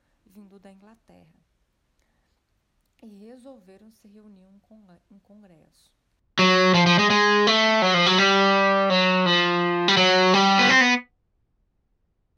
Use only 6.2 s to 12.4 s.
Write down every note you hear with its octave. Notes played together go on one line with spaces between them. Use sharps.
F#3
F3
F3
G#3
G#3
A3
F#3
F3
F#3
G3
F#3
F3
G3
F#3
G3
B3
C4
B3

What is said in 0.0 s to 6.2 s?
vindo da Inglaterra e resolveram se reunir em congresso.